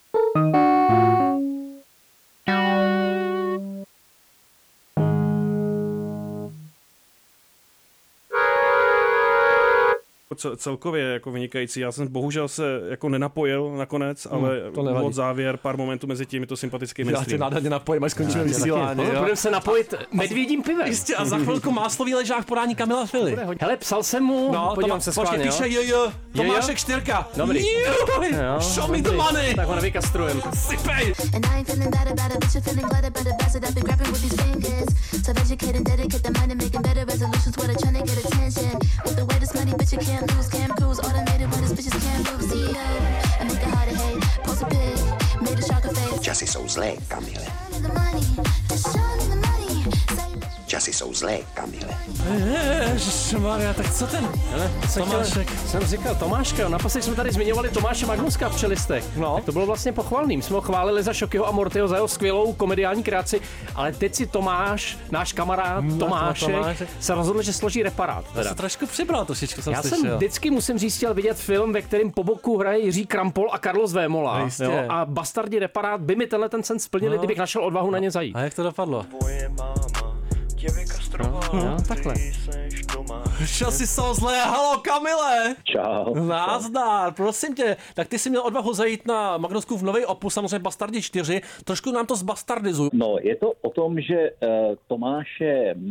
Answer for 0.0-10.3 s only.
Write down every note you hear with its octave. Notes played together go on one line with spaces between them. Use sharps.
A4 A#4
D#3 D#5 D#6
D4 F#4
A2 F4
C#4
G3 F#4
G#2 D#3 G#3
G#4 A#4 B4 C#5